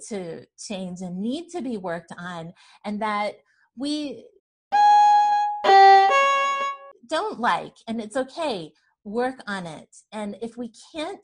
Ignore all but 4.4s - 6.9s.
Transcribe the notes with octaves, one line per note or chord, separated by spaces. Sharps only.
G#5
G4
C#5